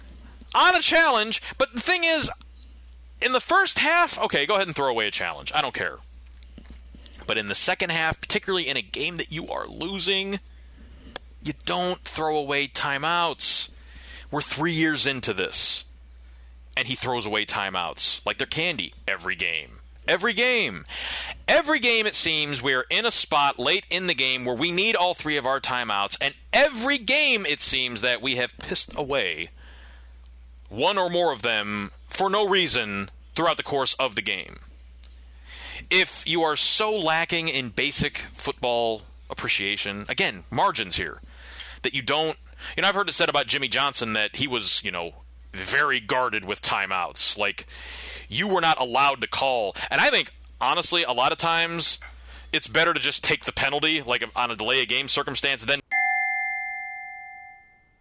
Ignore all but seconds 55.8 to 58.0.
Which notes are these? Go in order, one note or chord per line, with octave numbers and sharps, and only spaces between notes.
F#5 G5 A6 C7